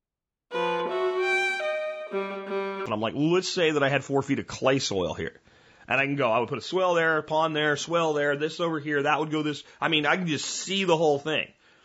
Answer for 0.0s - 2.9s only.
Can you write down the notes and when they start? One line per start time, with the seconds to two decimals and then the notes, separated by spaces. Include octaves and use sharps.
0.52 F3 B4
0.88 F#4 E5
1.20 G5
1.63 D#5
2.09 G3 G4
2.48 G3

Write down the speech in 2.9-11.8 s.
And I'm like, let's say that I had four feet of clay soil here. And I can go, I would put a swale there, a pond there, swale there, this over here, that would go this. I mean, I can just see the whole thing.